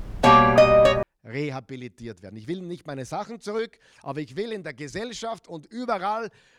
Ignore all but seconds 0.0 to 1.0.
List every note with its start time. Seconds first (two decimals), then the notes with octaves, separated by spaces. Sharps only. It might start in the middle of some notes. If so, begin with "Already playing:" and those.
0.23 B2 G3 A#3 C#5
0.58 D#5
0.85 C#5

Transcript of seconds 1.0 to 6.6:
rehabilitiert werden. Ich will nicht meine Sachen zurück, aber ich will in der Gesellschaft und überall,